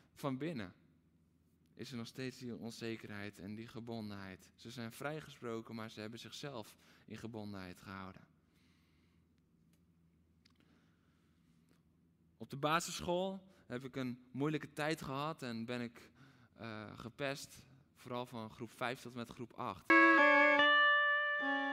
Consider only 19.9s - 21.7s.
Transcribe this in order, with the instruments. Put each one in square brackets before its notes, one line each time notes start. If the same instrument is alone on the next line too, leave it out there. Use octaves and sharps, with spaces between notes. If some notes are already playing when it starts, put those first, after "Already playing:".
Already playing: [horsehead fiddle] E4 [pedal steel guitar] C#5
[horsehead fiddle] D4
[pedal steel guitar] D5
[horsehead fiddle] C#4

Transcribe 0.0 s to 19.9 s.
van binnen is er nog steeds die onzekerheid en die gebondenheid. Ze zijn vrijgesproken, maar ze hebben zichzelf in gebondenheid gehouden. Op de basisschool heb ik een moeilijke tijd gehad en ben ik uh, gepest, vooral van groep 5 tot met groep 8.